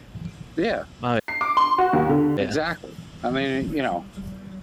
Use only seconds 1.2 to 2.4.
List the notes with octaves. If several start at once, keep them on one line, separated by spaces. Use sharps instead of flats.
C7
D6
C6
F#4
D#2
D3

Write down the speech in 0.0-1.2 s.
Yeah, Oh yeah.